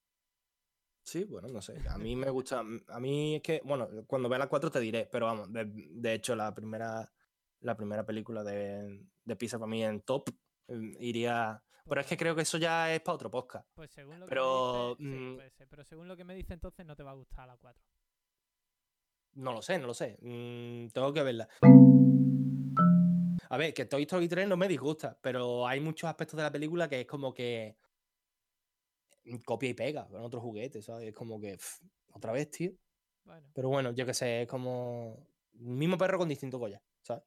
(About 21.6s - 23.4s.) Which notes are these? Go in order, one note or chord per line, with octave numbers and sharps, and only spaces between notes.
C#3 G3 B3 C4
F3 E6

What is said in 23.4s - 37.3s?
A ver, que Toy Story 3 no me disgusta, pero hay muchos aspectos de la película que es como que copia y pega con otros juguetes, ¿sabes? Es como que pff, otra vez, tío. Bueno. Pero bueno, yo que sé, es como. Mismo perro con distinto collar, ¿sabes?